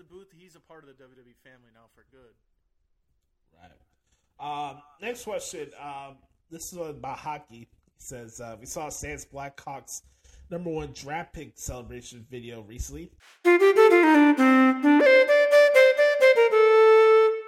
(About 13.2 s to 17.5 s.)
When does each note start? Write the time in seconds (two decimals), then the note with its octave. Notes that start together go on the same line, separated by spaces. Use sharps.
13.45 F4
13.60 G4
13.76 A4
13.91 F4
14.03 D#4
14.15 D4
14.38 C4
14.83 D4
15.00 D5
15.06 C5
15.28 D5
15.51 D5
15.74 C5
15.97 D5
16.21 C5
16.36 A#4
16.51 A4